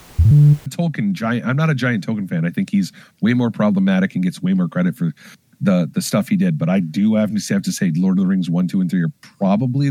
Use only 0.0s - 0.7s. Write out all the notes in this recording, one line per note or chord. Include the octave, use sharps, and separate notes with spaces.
E2
A2
D3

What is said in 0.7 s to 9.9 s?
Tolkien giant. I'm not a giant Tolkien fan. I think he's way more problematic and gets way more credit for the the stuff he did. But I do have to have to say, Lord of the Rings one, two, and three are probably